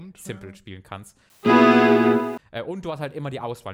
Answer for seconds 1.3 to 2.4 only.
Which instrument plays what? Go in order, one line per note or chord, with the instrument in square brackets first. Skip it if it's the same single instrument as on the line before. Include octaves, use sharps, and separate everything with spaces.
[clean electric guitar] A#2 F#4 [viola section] B3 E4 G#4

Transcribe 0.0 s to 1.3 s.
Simple ja. spielen kannst.